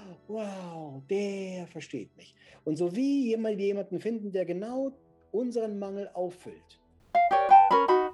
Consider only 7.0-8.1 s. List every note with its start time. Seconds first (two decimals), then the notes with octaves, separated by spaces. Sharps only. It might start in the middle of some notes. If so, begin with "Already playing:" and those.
7.15 F5
7.31 G4 A#4 C#5 D5
7.49 B4 G5 A5
7.71 C#4 A#4 B4 B5
7.88 D#4 F#4 B5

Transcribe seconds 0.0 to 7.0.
wow, der versteht mich. Und so wie jemand, jemanden finden, der genau unseren Mangel auffüllt,